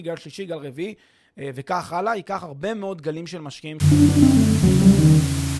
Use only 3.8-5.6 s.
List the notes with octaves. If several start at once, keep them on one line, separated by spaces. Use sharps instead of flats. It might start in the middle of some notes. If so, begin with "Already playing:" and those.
Already playing: F#2 D3
D4
D4
C4
A3
E2 C#3 F#3
G3
D#3